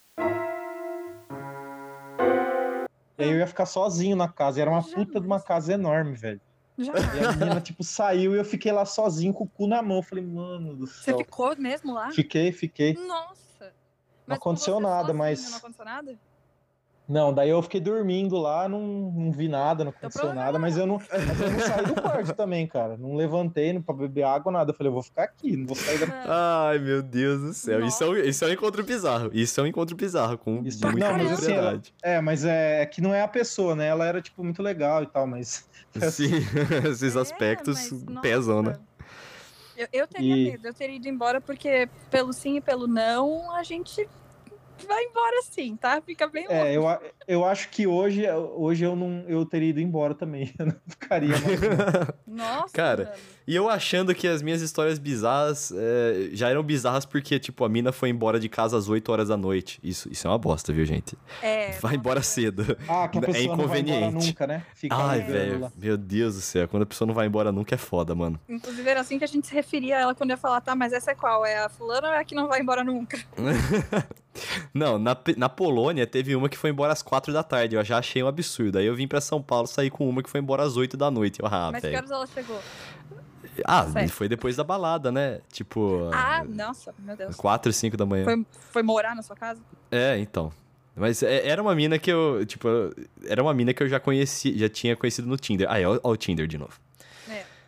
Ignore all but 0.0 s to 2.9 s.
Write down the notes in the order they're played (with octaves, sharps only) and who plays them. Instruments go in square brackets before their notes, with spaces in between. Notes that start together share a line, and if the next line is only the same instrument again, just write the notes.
[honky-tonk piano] E4 F4 E5 A#5
C#3
B3 C4 F4 G4 A#4 F#5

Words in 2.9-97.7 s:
E aí eu ia ficar sozinho na casa. E era uma puta de uma casa enorme, velho. Já. E a menina, tipo, saiu e eu fiquei lá sozinho com o cu na mão. Eu falei, mano do Você céu. ficou mesmo lá? Fiquei, fiquei. Nossa. Não aconteceu você nada, mas- Não aconteceu nada? Não, daí eu fiquei dormindo lá, não, não vi nada, não aconteceu problema nada, mas eu não, mas eu não saí do quarto também, cara. Não levantei não, pra beber água, nada. Eu falei, eu vou ficar aqui, não vou sair da. Ai, meu Deus do céu. Isso é, um, isso é um encontro bizarro. Isso é um encontro bizarro, com Isso- muita não, mas assim, propriedade. É, mas é, é que não é a pessoa, né? Ela era, tipo, muito legal e tal, mas. Sim, esses é, aspectos mas, nossa. pesam, né? Eu, eu teria E- medo, eu teria ido embora porque pelo sim e pelo não, a gente vai embora sim, tá? Fica bem longe. É, eu, eu acho que hoje, hoje eu não eu teria ido embora também. Eu não ficaria mais. Nossa, Cara, mano. E eu achando que as minhas histórias bizarras é, já eram bizarras porque, tipo, a mina foi embora de casa às 8 horas da noite. Isso, isso é uma bosta, viu, gente? É, Vai embora cedo. Ah, que a É pessoa não vai embora inconveniente. nunca, né? Fica Ai, velho. Meu Deus do céu. Quando a pessoa não vai embora nunca é foda, mano. Inclusive era assim que a gente se referia a ela quando ia falar, tá, mas essa é qual? É a fulana ou é a que não vai embora nunca? Não, na, na Polônia teve uma que foi embora às 4 da tarde. Eu já achei um absurdo. Aí eu vim pra São Paulo sair com uma que foi embora às 8 da noite. Eu, ah, mas que velho. horas ela chegou? Ah, Certo. foi depois da balada, né? Tipo, Ah, nossa, meu Deus. 4, 5 da manhã. Foi, foi morar na sua casa? É, então. Mas é- era uma mina que eu, tipo, era uma mina que eu já conheci, já tinha conhecido no Tinder. Ah, é o, ó o Tinder de novo. É.